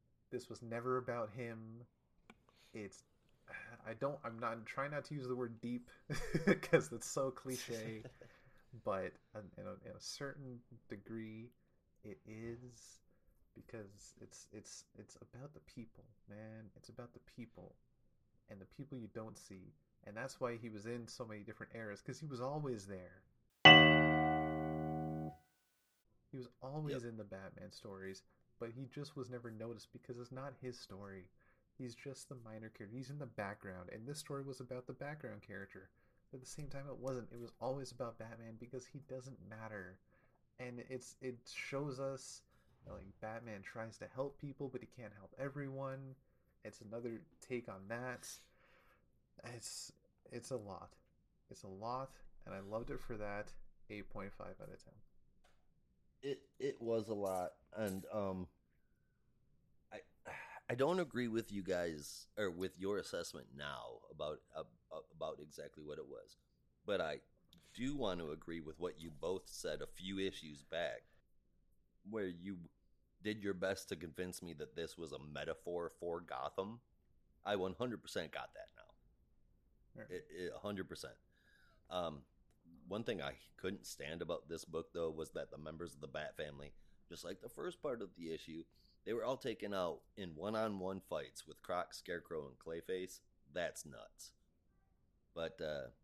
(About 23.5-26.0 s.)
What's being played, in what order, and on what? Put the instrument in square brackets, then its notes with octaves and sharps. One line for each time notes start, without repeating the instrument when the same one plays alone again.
[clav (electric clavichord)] D#2 [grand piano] F#5 E7 [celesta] B6 [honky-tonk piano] F#7